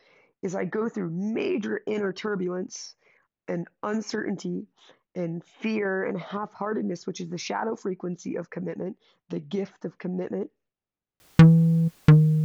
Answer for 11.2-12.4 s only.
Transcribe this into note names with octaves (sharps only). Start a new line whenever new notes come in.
E3
D#3